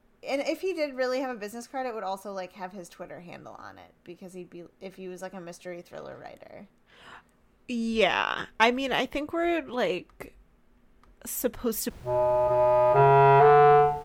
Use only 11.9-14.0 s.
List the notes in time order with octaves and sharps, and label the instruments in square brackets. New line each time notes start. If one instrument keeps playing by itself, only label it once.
[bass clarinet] B2
B2
C#3
D3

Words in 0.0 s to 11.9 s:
and if he did really have a business card, it would also like have his Twitter handle on it because he'd be if he was like a mystery thriller writer. Yeah. I mean, I think we're like supposed to